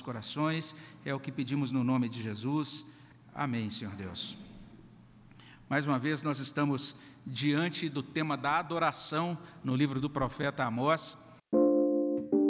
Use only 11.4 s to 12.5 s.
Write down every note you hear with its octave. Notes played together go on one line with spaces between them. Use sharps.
A3 D4 F4 C5
A3 D4 G4